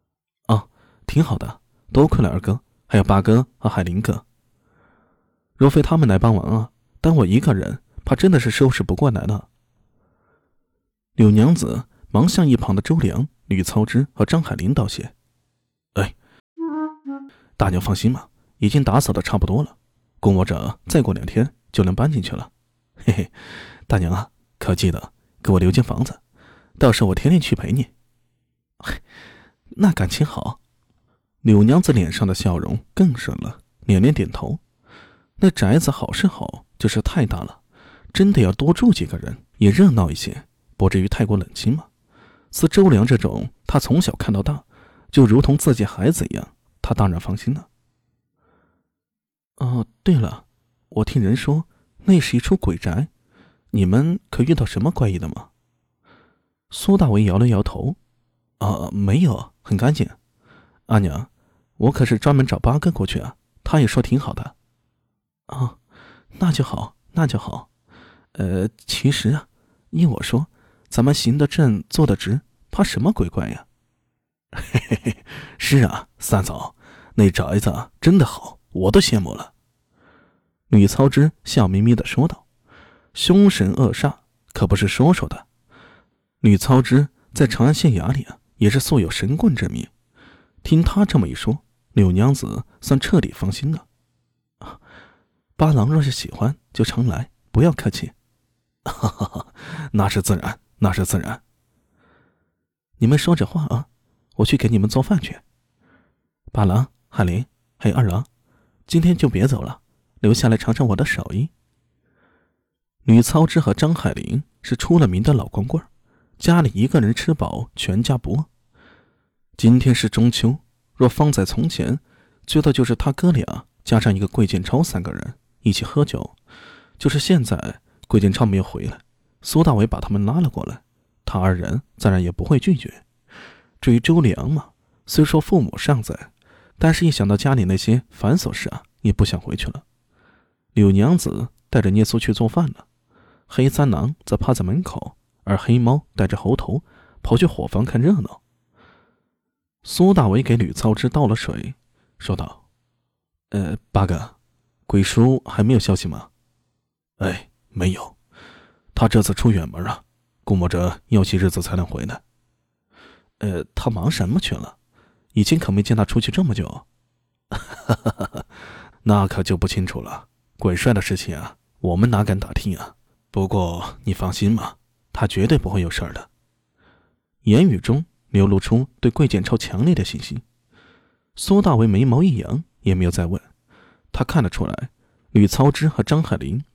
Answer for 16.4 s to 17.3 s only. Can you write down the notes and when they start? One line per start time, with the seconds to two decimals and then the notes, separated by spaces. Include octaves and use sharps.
16.58 E4
16.69 D4
16.74 D#4
17.06 C#4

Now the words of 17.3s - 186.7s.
大娘放心吧，已经打扫的差不多了，估摸着再过两天就能搬进去了。”嘿嘿。大娘啊，可记得给我留间房子，到时候我天天去陪你。那感情好。柳娘子脸上的笑容更深了，连连点头。那宅子好是好，就是太大了，真的要多住几个人，也热闹一些，不至于太过冷清嘛。似周良这种，他从小看到大，就如同自己孩子一样，他当然放心了。哦，对了，我听人说那是一处鬼宅。你们可遇到什么怪异的吗？苏大为摇了摇头，啊，没有，很干净。阿娘，我可是专门找八哥过去啊，他也说挺好的。啊，那就好，那就好。呃，其实啊，依我说，咱们行得正，坐得直，怕什么鬼怪呀？嘿嘿嘿，是啊，三嫂，那宅子真的好，我都羡慕了。吕操之笑眯眯的说道。凶神恶煞可不是说说的。吕操之在长安县衙里啊，也是素有神棍之名。听他这么一说，柳娘子算彻底放心了。八郎若是喜欢，就常来，不要客气。哈哈哈，那是自然，那是自然。你们说着话啊，我去给你们做饭去。八郎、海林还有二郎，今天就别走了，留下来尝尝我的手艺。吕操之和张海林是出了名的老光棍家里一个人吃饱，全家不饿。今天是中秋，若放在从前，最多就是他哥俩加上一个桂建超三个人一起喝酒。就是现在，桂建超没有回来，苏大伟把他们拉了过来，他二人自然也不会拒绝。至于周良嘛，虽说父母尚在，但是一想到家里那些繁琐事啊，也不想回去了。柳娘子带着聂苏去做饭了，黑三郎则趴在门口，而黑猫带着猴头跑去伙房看热闹。苏大伟给吕操之倒了水，说道：“呃，八哥，鬼叔还没有消息吗？”哎，没有，他这次出远门啊，估摸着要些日子才能回来。呃，他忙什么去了？以前可没见他出去这么久。哈哈哈，那可就不清楚了。鬼帅的事情啊，我们哪敢打听啊？不过你放心嘛，他绝对不会有事儿的。言语中流露出对桂建超强烈的信心。苏大为眉毛一扬，也没有再问。他看得出来，吕操之和张海林。